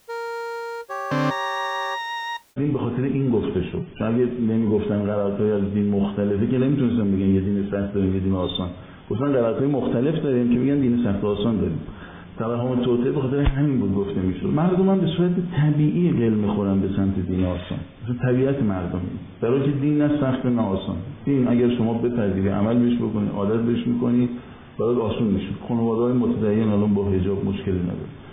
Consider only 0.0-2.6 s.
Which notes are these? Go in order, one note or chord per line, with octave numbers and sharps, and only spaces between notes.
A#4
G4 C#5
D3 C4
A#5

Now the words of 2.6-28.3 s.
دین به خاطر این گفته شد. چون اگه نمی گفتن قرارات های از دین مختلفه که نمی‌تونستم بگن یه دین سخت داریم یه دین آسان. گفتن قرارات های مختلف داریم که میگن دین سخت و آسان داریم. توهم توته به خاطر همین بود گفته می‌شد. مردم هم به صورت طبیعی قل می‌خورن به سمت دین آسان. طبیعت مردم در که دین نه سخت نه آسان. دین اگر شما بپذیری عمل بهش بکنید عادت بهش می‌کنید برات آسون میشه. خانواده های متدین الان با حجاب مشکلی نداره.